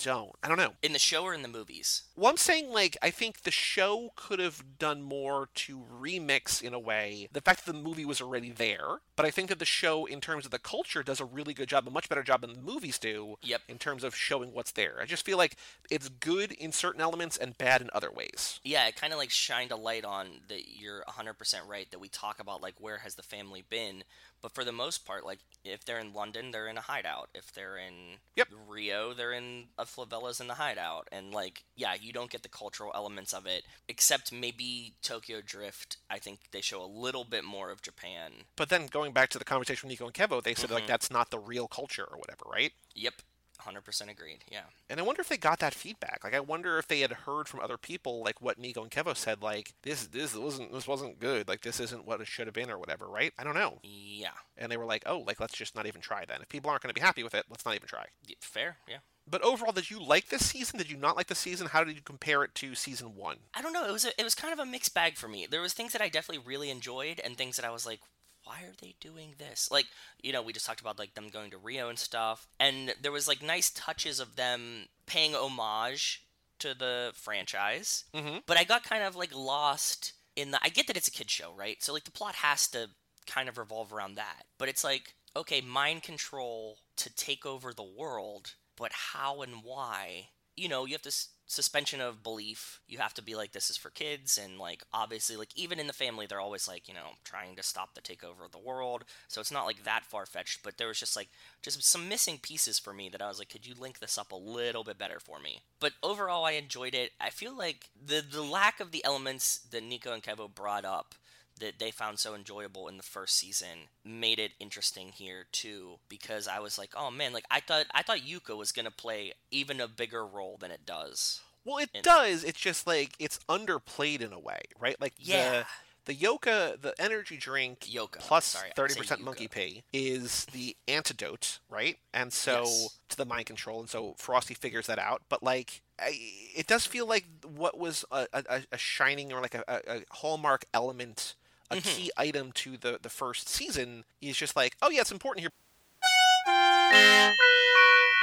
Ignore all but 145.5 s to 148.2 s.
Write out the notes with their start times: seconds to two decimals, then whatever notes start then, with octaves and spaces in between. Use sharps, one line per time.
146.04 F#5
146.46 F4 G5
146.91 G#3 C4 A#6 E7 G7
147.41 B4 F#6 B6 E7
147.75 C#6 A#6 D7